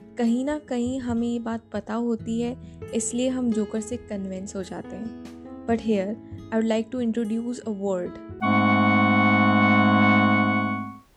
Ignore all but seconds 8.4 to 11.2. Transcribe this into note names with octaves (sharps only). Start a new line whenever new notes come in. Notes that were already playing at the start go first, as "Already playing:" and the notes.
G#2 G#3 A3 C4 F#5 C#6